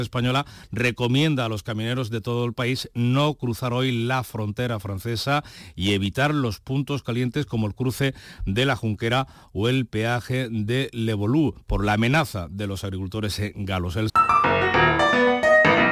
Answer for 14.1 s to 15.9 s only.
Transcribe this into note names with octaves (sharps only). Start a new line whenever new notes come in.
E6
D6
F#1
F#4
D#1
E4
D5
B3
F#5
D#5
A1
B1